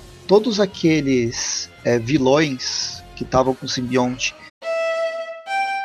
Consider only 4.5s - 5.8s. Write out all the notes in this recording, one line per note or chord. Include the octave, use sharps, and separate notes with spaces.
E5
G5